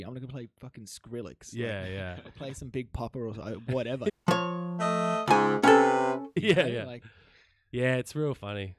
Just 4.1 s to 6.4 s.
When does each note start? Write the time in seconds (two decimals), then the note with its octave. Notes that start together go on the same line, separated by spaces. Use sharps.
4.28 F3 C#5
4.80 A3 D#5
5.28 C#2 G#2 G#5
5.63 C3 C#4 A4 B4